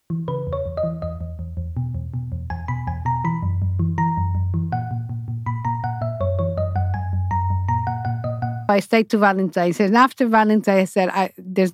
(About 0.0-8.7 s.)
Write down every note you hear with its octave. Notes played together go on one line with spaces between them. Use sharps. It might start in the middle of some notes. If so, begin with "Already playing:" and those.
E3
C#3 B4
E2
C#5
E2
D#5
E3
E2 D#5
E2
E2
E2
B2
E2
B2
E2
E2 G#5
B2 B5
E2 G#5
B2 A#5
E3 B5
F#2
F#2
E3
E3 A#5
F#2
F#2
E3
A#2 F#5
A#2
A#2
A#2
A#2 B5
A#2 A#5
A#2 F#5
A#2 E5
F#2 C#5
E3 C#5
F#2 D#5
F#2 F#5
F#2 G#5
F#2
F#2 A#5
F#2
A#2 A#5
A#2 F#5
A#2 F#5
A#2 D#5
A#2 F#5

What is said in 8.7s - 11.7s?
I stayed to Valentine's. And after Valentine's, I said, I, there's